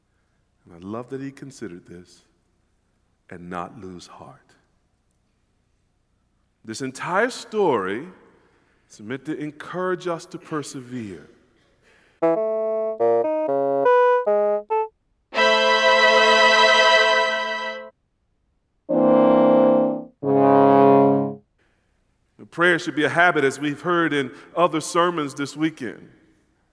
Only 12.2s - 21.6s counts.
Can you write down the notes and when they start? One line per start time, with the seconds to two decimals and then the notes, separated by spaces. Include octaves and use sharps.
12.22 E3
12.36 A3
13.00 A#2
13.24 D#4
13.48 C#3
13.85 B4
14.27 G#3
14.71 A4
15.35 A3 C5 E5 B5 G6 B6
18.91 E3 A#3 C4 D4 C5
20.25 G#2 C#3 G#3